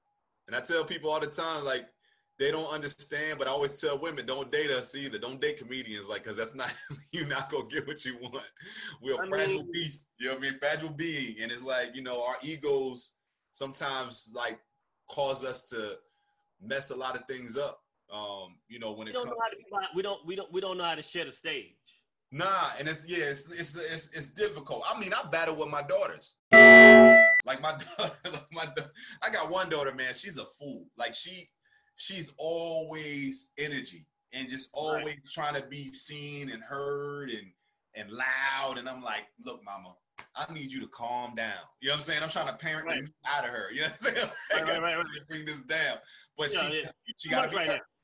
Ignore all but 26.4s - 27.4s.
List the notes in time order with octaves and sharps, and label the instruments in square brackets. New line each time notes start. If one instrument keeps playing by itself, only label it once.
[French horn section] A#2 F#4 G#4 [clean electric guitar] A#3 [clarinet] E5 [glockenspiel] B6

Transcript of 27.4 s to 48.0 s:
Like my daughter, like my I got one daughter, man. She's a fool. Like she she's always energy and just always right. trying to be seen and heard and and loud. And I'm like, look, mama, I need you to calm down. You know what I'm saying? I'm trying to parent right. out of her. You know what I'm saying? Like, right, right, right, Bring this down. But yeah, she yeah. she got to be right